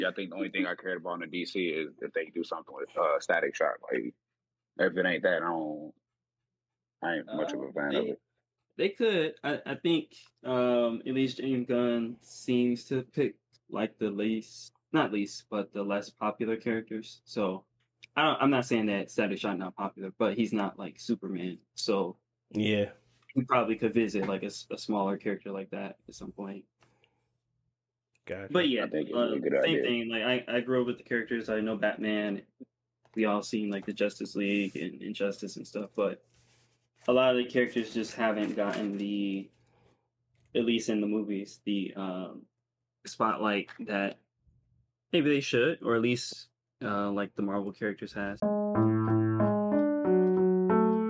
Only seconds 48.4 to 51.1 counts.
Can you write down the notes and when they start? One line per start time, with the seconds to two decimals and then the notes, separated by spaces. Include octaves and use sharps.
48.42 G#3
48.75 A2
49.08 A2
49.40 G#3
49.72 D4
50.05 F#3
50.37 F#3
50.70 A3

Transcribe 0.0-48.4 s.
I think the only thing I cared about in the DC is if they do something with uh, Static Shock. Like, if it ain't that, I don't. I ain't much uh, of a fan they, of it. They could. I, I think um, at least James Gunn seems to pick like the least, not least, but the less popular characters. So I am not saying that Static Shock not popular, but he's not like Superman. So yeah, we probably could visit like a, a smaller character like that at some point. Gotcha. But yeah, I uh, same idea. thing. Like I, I grew up with the characters. I know Batman. We all seen like the Justice League and Injustice and stuff, but a lot of the characters just haven't gotten the, at least in the movies, the um, spotlight that maybe they should, or at least uh, like the Marvel characters has.